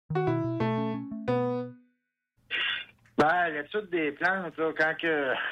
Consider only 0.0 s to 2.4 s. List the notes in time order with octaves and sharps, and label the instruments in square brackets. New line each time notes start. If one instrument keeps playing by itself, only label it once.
[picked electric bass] D#3
[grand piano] F#4
[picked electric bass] B2 [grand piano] E4
[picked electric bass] B2
[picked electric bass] B2 [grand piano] A3
[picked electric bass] C#4
C#4
A3
[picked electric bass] B2 [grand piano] B3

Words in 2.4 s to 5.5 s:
Ben, l'étude des plantes, là, quand que.